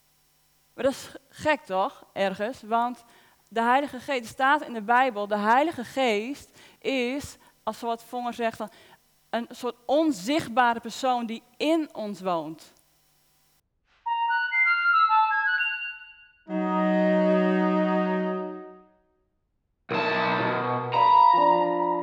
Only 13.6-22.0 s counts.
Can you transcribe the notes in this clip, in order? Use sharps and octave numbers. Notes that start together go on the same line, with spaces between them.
A#5
F#6
C7
F6
E6
A5
G#6
F#6
F7
F#3 D#4
B1 A#4 E5 A5
B2
F5 A#5 B5 C#6
F3 D4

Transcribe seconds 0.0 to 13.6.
Maar dat is gek toch, ergens? Want de Heilige Geest, staat in de Bijbel, de Heilige Geest is, als wat Vonger zegt, een soort onzichtbare persoon die in ons woont.